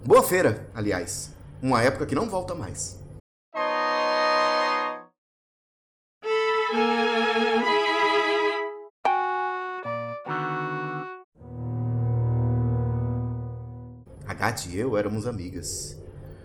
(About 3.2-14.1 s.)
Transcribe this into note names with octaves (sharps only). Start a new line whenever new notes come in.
F3 B3 D#4 C#5 D#5 C6
A4 B5
A#3 A4 G#5
E4 G#4 B5
F#4 G5 G#5
A#2 D5
D3 D#3 B3 F#4
D#2 A#2 B3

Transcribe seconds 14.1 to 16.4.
A Gat e eu éramos amigas.